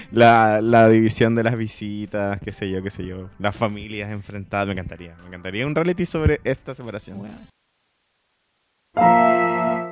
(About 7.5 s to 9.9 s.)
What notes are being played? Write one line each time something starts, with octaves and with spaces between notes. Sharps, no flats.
F3 A#3 E5 F5 A#5